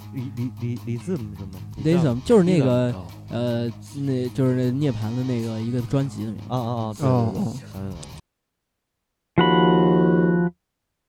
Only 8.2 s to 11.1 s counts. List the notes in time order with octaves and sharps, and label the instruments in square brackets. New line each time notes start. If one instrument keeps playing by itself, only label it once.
[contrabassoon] D#2 [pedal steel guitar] F3 F#4 B5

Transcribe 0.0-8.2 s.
李李李李字母是吗 l i s m 就是那个哦呃，那就是那涅槃的那个一个专辑的名字。啊啊啊，对哦对对嗯，